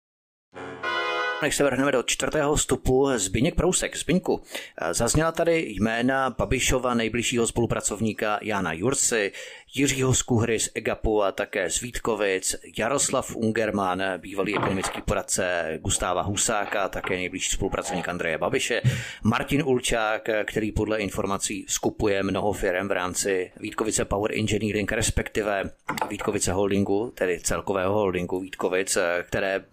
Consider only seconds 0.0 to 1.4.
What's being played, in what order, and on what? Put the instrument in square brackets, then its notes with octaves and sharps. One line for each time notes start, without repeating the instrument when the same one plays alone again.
[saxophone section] F#2 A2 C3
[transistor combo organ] F4 C5 D#5 [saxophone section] G#4 B4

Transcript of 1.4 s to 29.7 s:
než se vrhneme do čtvrtého vstupu. Zbyněk Prousek, Zbyňku. Zazněla tady jména Babišova nejbližšího spolupracovníka Jana Jursy, Jiřího Skuhry z EGAPu a také z Vítkovic, Jaroslav Ungerman, bývalý ekonomický poradce Gustáva Husáka, také nejbližší spolupracovník Andreje Babiše, Martin Ulčák, který podle informací skupuje mnoho firm v rámci Vítkovice Power Engineering, respektive Vítkovice Holdingu, tedy celkového holdingu Vítkovic, které